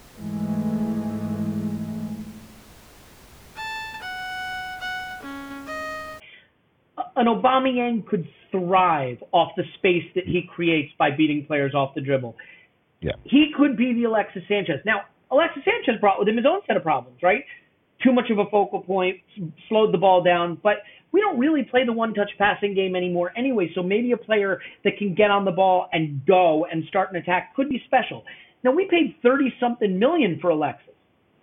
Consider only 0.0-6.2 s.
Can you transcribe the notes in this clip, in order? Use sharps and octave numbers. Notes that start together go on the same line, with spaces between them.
G#2 E3 G#3 A3
A5
F#5
F#5
C#4
D#5